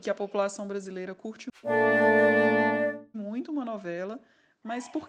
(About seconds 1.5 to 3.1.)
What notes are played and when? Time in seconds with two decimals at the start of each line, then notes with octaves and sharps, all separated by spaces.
1.66 A#2 A3 D4 D5